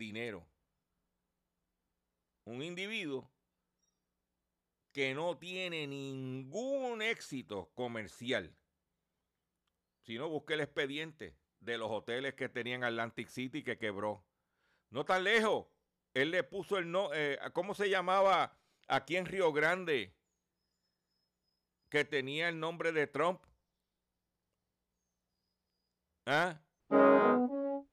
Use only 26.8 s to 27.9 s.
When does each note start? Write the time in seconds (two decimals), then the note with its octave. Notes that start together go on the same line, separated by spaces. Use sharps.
26.92 F#2 D#3 G#3 C#4
27.20 B3
27.49 C#4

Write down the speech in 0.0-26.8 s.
dinero. Un individuo que no tiene ningún éxito comercial. Si no, busque el expediente de los hoteles que tenían Atlantic City que quebró. No tan lejos. Él le puso el no. Eh, ¿Cómo se llamaba aquí en Río Grande? Que tenía el nombre de Trump. ¿Ah?